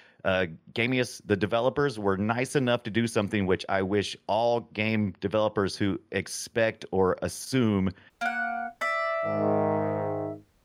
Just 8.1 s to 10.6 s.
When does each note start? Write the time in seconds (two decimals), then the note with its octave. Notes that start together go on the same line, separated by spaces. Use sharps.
8.21 A#3 F#5
8.81 D5 E5
9.26 G#2 D#3